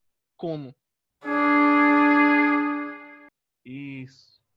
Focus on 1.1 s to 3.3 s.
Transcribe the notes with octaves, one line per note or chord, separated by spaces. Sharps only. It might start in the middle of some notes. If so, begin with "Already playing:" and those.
D4 G#4